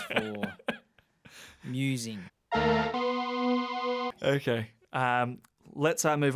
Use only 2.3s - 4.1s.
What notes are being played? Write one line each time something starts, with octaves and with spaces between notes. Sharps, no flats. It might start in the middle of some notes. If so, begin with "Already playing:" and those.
D#2 A3 A4 A#4 F5 A#5
B3 C6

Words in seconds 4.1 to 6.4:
okay. Um, let's uh, move